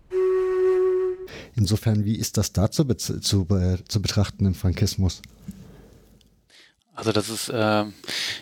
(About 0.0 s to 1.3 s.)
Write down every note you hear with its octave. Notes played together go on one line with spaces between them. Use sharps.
F#4